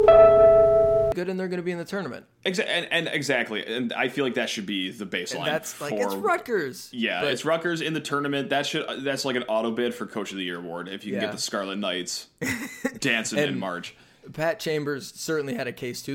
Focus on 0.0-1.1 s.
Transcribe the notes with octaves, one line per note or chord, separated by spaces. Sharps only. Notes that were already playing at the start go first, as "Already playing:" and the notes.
Already playing: G#4 A4
E5